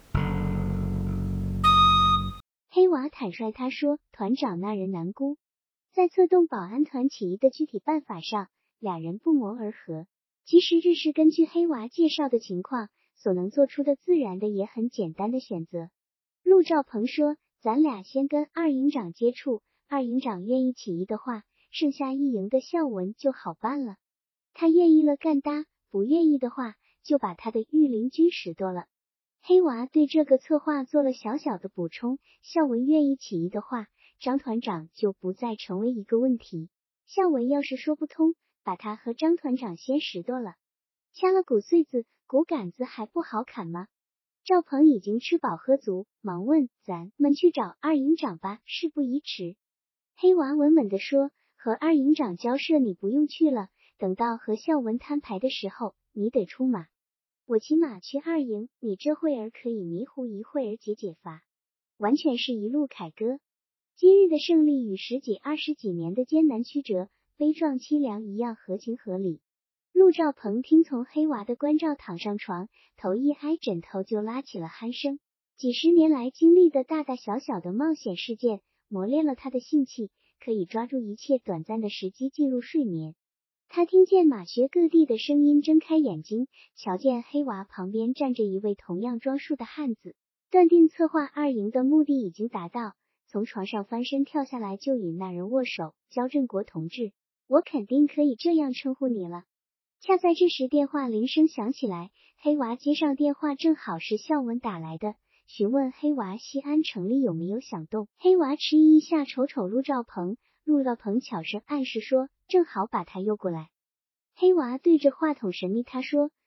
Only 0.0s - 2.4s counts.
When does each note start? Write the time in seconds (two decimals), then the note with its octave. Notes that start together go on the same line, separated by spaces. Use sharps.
0.14 F#1 D3
1.63 D#6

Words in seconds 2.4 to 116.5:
黑娃坦率他说：“团长那人难估，在策动保安团起义的具体办法上，俩人不谋而合。其实这是根据黑娃介绍的情况。”所能做出的自然的也很简单的选择。陆兆鹏说：“咱俩先跟二营长接触，二营长愿意起义的话，剩下一营的孝文就好办了。他愿意了干搭，不愿意的话，就把他的御林军拾掇了。”黑娃对这个策划做了小小的补充：孝文愿意起义的话，张团长就不再成为一个问题。孝文要是说不通，把他和张团长先拾掇了，掐了骨碎子，骨杆子还不好砍吗？赵鹏已经吃饱喝足，忙问：“咱们去找二营长吧，事不宜迟。”黑娃稳稳的说：“和二营长交涉，你不用去了。等到和孝文摊牌的时候，你得出马。”我骑马去二营，你这会儿可以迷糊一会儿解解乏，完全是一路凯歌。今日的胜利与十几二十几年的艰难曲折、悲壮凄凉一样合情合理。陆兆鹏听从黑娃的关照，躺上床，头一挨枕头就拉起了鼾声。几十年来经历的大大小小的冒险事件，磨练了他的性气，可以抓住一切短暂的时机进入睡眠。他听见马学各地的声音，睁开眼睛，瞧见黑娃旁边站着一位同样装束的汉子，断定策划二营的目的已经达到，从床上翻身跳下来，就与那人握手。焦振国同志，我肯定可以这样称呼你了。恰在这时，电话铃声响起来，黑娃接上电话，正好是孝文打来的，询问黑娃西安城里有没有响动。黑娃迟疑一下，瞅瞅陆兆鹏，陆兆鹏悄声暗示说。正好把他诱过来，黑娃对着话筒神秘他说